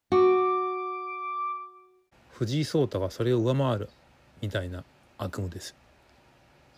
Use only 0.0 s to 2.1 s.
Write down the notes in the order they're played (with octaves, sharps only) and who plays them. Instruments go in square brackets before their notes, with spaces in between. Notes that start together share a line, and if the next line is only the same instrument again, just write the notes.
[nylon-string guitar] F#4 [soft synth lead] D6